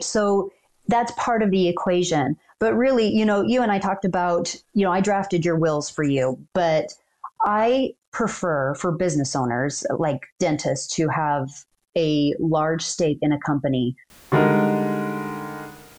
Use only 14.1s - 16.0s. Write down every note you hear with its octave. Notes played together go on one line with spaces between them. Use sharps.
D3 G3 G#3 D#4 A#4